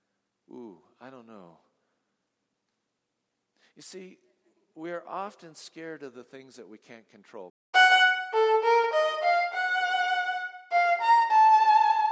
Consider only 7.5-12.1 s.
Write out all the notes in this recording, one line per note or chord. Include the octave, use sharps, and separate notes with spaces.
F#5
A4
A#4
D#5
F5
F#5
F5
A#5
A5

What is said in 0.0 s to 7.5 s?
Ooh, I don't know. You see, we're often scared of the things that we can't control.